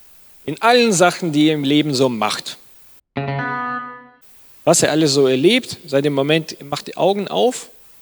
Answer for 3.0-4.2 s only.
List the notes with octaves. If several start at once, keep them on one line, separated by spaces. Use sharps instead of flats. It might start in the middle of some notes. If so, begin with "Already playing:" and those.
C#3
C#3
B3